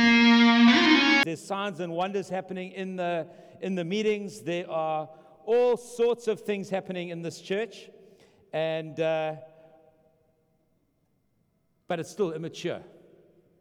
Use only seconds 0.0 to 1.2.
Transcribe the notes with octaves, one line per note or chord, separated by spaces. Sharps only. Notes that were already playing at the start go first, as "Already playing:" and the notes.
Already playing: A#3
B3
F4
D#4
C#4